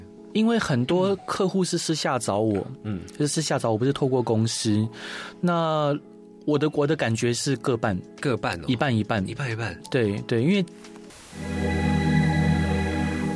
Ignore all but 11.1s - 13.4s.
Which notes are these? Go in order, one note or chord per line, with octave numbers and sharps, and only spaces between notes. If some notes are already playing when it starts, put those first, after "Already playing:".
E2 D#3 G3 B3 G#5 B6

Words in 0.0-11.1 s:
因为很多客户是私下找我，嗯，就是私下找我，不是透过公司，那。我的我的感觉是各半各半，哦，一半一半，一半一半。对对，因为